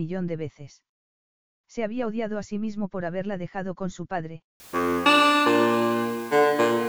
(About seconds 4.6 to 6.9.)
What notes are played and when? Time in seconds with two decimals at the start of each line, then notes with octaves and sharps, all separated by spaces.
4.73 F2
5.06 D4
5.46 A#2
6.31 D3
6.58 A#2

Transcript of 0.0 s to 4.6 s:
millón de veces. Se había odiado a sí mismo por haberla dejado con su padre,